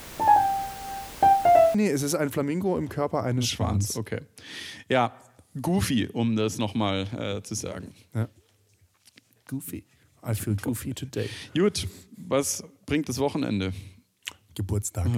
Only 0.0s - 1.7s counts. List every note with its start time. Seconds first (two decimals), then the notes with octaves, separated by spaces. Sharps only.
0.20 A5
0.27 G#5
0.36 G5
1.23 G5
1.45 F5
1.55 E5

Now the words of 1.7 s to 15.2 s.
nee, es ist ein Flamingo im Körper eines Schwans. Schwanz, okay. Ja, goofy, um das nochmal äh, zu sagen. Goofy. I feel goofy today. Gut, was bringt das Wochenende? Geburtstag.